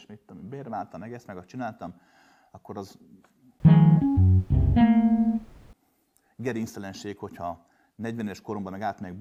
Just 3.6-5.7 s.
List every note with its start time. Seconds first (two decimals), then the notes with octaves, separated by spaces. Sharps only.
3.65 D#3 F3 G#3
4.02 C#4
4.17 F#2
4.50 F#1 C2 C3
4.76 A3 A#3